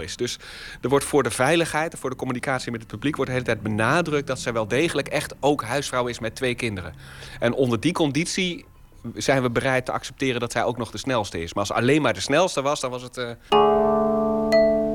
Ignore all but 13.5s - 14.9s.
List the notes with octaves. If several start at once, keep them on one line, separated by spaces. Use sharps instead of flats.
D3 A3 D4 G#4 G#5
E5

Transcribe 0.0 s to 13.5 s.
is. Dus er wordt voor de veiligheid, voor de communicatie met het publiek, wordt de hele tijd benadrukt dat zij wel degelijk echt ook huisvrouw is met twee kinderen. En onder die conditie zijn we bereid te accepteren dat zij ook nog de snelste is. Maar als alleen maar de snelste was, dan was het,